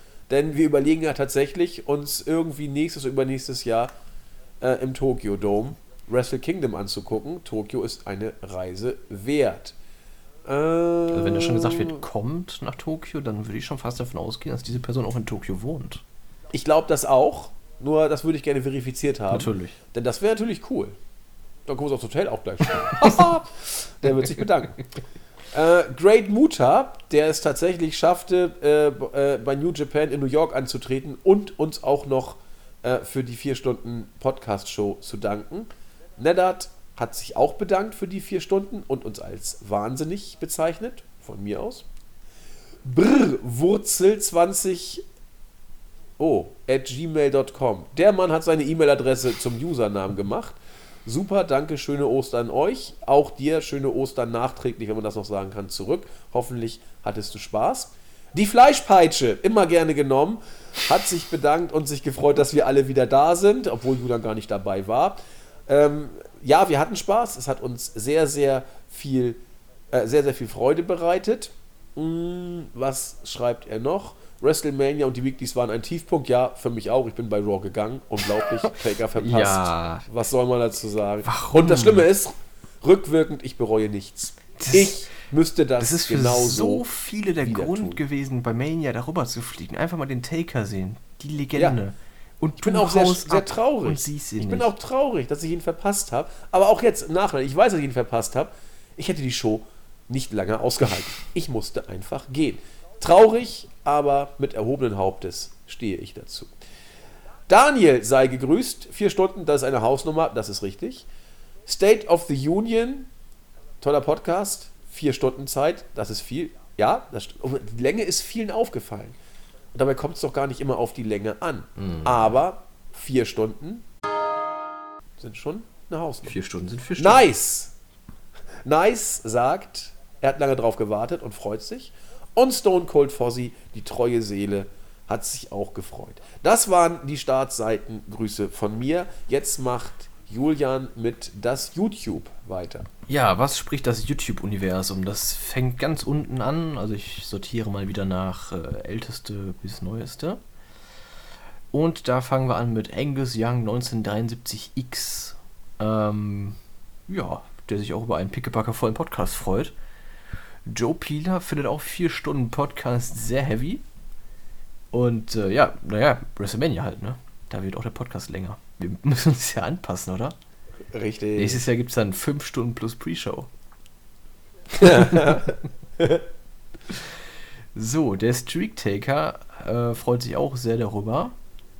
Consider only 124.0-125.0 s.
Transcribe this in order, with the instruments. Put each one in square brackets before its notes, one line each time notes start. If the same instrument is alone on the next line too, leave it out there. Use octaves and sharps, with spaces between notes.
[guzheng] D#4 F4 G#4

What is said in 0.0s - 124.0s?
denn wir überlegen ja tatsächlich, uns irgendwie nächstes oder übernächstes Jahr äh, im Tokyo Dome Wrestle Kingdom anzugucken. Tokio ist eine Reise wert. Äh, Also wenn da schon gesagt wird, kommt nach Tokio, dann würde ich schon fast davon ausgehen, dass diese Person auch in Tokio wohnt. Ich glaube das auch, nur das würde ich gerne verifiziert haben. Natürlich. Denn das wäre natürlich cool. Dann wir uns aufs Hotel auch gleich der wird sich bedanken. Äh, Great Muta, der es tatsächlich schaffte, äh, äh, bei New Japan in New York anzutreten und uns auch noch äh, für die vier Stunden Podcast-Show zu danken. Neddard hat sich auch bedankt für die vier Stunden und uns als wahnsinnig bezeichnet, von mir aus. Brr, Wurzel 20 Oh, at gmail.com. Der Mann hat seine E-Mail-Adresse zum Usernamen gemacht. Super, danke, schöne Ostern euch. Auch dir schöne Ostern nachträglich, wenn man das noch sagen kann, zurück. Hoffentlich hattest du Spaß. Die Fleischpeitsche, immer gerne genommen, hat sich bedankt und sich gefreut, dass wir alle wieder da sind, obwohl Julian gar nicht dabei war. Ähm, ja, wir hatten Spaß. Es hat uns sehr, sehr viel, äh, sehr, sehr viel Freude bereitet. Hm, was schreibt er noch? WrestleMania und die Weeklies waren ein Tiefpunkt. Ja, für mich auch. Ich bin bei Raw gegangen. Unglaublich. Taker verpasst. Ja. Was soll man dazu sagen? Warum? Und das Schlimme ist, rückwirkend, ich bereue nichts. Das- ich müsste das, Das ist für genau so viele der Grund tun. gewesen, bei Mania darüber zu fliegen. Einfach mal den Taker sehen. Die Legende. Ja. Und Ich bin auch sehr, sehr traurig. Und siehst ihn ich nicht. bin auch traurig, dass ich ihn verpasst habe. Aber auch jetzt im Nachhinein, ich weiß, dass ich ihn verpasst habe. Ich hätte die Show nicht lange ausgehalten. Ich musste einfach gehen. Traurig, aber mit erhobenen Hauptes stehe ich dazu. Daniel sei gegrüßt. Vier Stunden, das ist eine Hausnummer, das ist richtig. State of the Union, toller Podcast. Vier Stunden Zeit, das ist viel. Ja, und die Länge ist vielen aufgefallen. Und dabei kommt es doch gar nicht immer auf die Länge an. Aber vier Stunden